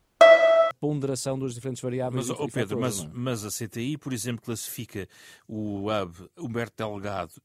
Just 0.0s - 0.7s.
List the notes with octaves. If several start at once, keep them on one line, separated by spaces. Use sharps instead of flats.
E5